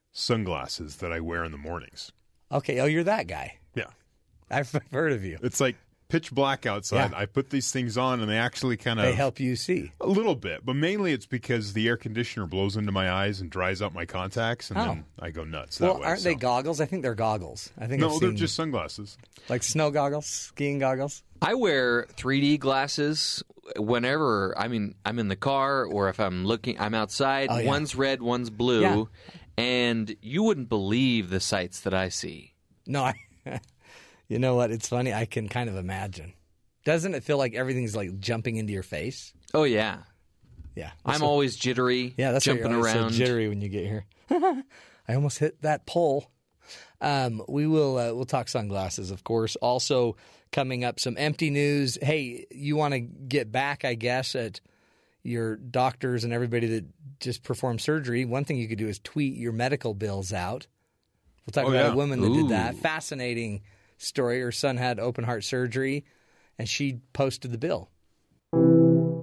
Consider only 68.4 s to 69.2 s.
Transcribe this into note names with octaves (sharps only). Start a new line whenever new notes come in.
C3 E3